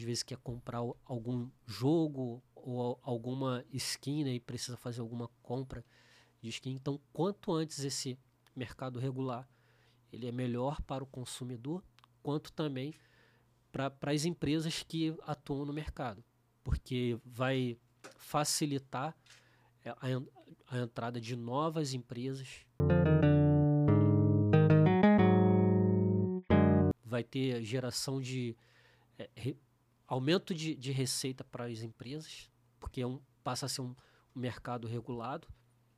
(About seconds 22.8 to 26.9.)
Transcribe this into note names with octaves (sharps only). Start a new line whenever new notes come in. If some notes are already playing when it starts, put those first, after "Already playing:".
Already playing: F2 D3
F3
D#3
D3
G#2
D#3
D#3
F#3
G#3
G#2 F#3
F#2 D3 G#3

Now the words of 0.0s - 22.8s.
vezes quer comprar algum jogo ou alguma skin né, e precisa fazer alguma compra de skin. Então, quanto antes esse mercado regular, ele é melhor para o consumidor, quanto também para as empresas que atuam no mercado, porque vai facilitar é, a, a entrada de novas empresas,